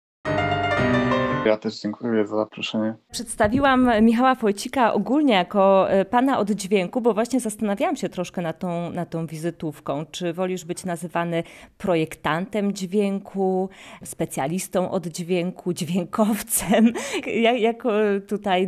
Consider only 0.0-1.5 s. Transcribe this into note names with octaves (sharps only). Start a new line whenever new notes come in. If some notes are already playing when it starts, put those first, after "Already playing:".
G#1 G2 D3 G#3 D#5
F5
F5
F5
D5
C2 B2 G3 D#5
D5
C5
D3